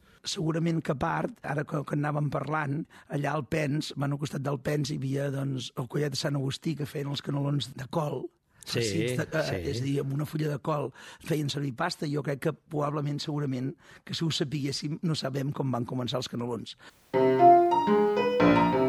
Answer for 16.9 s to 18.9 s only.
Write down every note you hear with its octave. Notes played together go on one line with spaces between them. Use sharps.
C3
F4
A#5
G#3
B4
A#1
A#5
C3